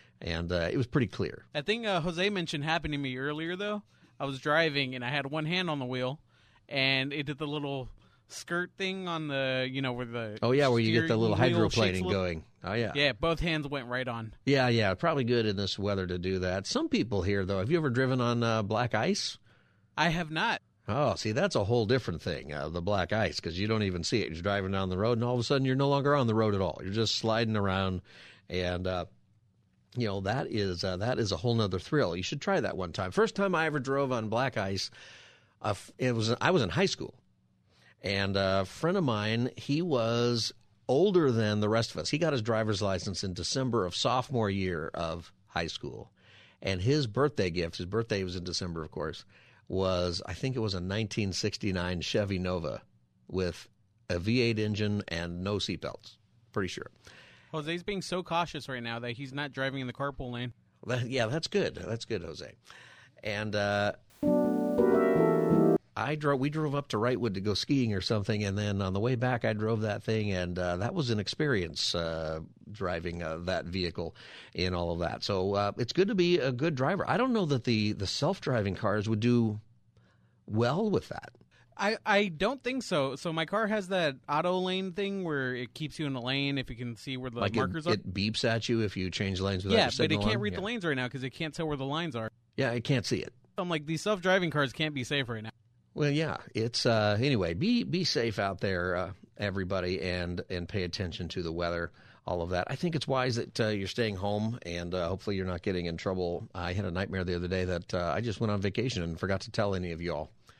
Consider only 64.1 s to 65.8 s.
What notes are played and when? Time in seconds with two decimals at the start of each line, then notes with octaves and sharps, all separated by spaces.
64.23 F#3 B3 D4
64.44 A3
64.78 A#3 F#4 G4 A#4 B4
64.90 C#4 A#4 E5
65.16 E3 E4 A4
65.50 E3 G3 A#3 D#4 G4